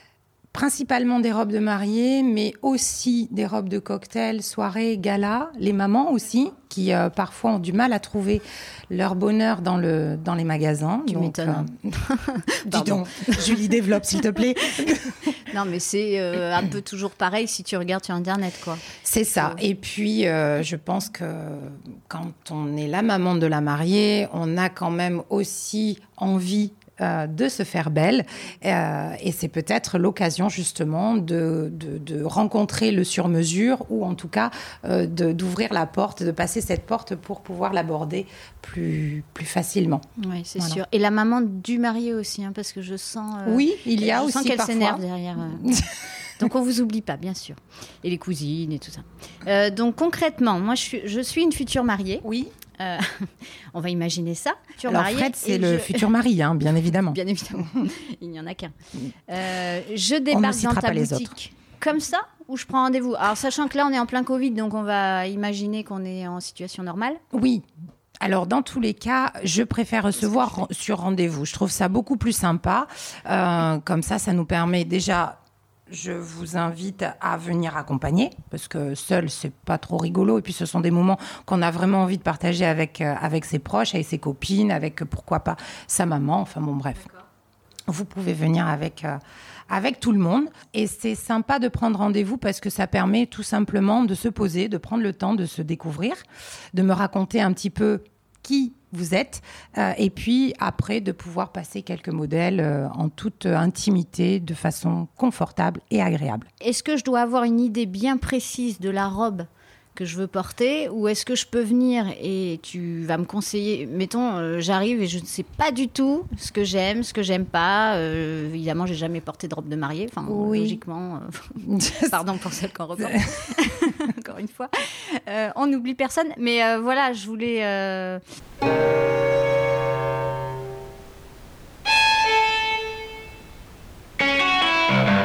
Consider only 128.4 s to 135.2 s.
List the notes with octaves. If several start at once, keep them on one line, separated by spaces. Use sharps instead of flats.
C3 D#3 C#4 C#5
G#5 A5
A4
C#4
F#4
E4
C2
G2